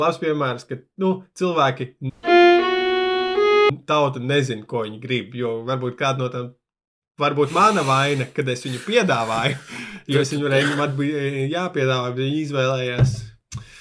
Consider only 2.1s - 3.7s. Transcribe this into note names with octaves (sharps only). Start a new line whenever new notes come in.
F4
F#4
G#4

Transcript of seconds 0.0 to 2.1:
labs piemērs, ka nu, cilvēki